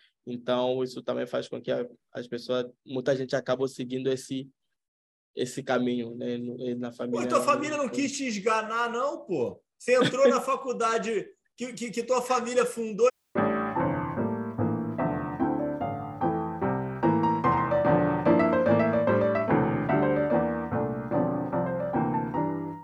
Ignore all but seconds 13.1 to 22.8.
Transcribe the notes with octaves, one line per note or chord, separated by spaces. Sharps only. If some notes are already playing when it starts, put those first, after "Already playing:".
A1 A2 G3 D4
G1 F2 C3 E3 A5
A2 G3 A#3
A#1 A2 E3 A#3
F1 E2 D3 F3 E5
D2 D3 A3 C4 E4 G5
D5
A1 G2 D3 F5
F2 E3 A3 E4 G5
C2 C3 G3
A2 E3 A#3 E4 A#5
A#5
F1 E2 E3 C6
A#5
C6
D5
E1 E2 D3 F3 D5
G2 F3 A#3 E4 D5
E5
C5
A2 E3 A#3 D5
E5
D5
A2 G3 D4 C5
D5
E5
E1 D2 C3 E3 A3
D2 D3 G3 E5
C5
D5
E2 E3 A#3 D4 D5
C2 A#2 A3 D4
E1 E2 D3 F3 C4 D5
C2 C3 F3 D5
C5
D5
D2 C3 E3 A#3 G5
A5
G2 E3 G3 D4 A#5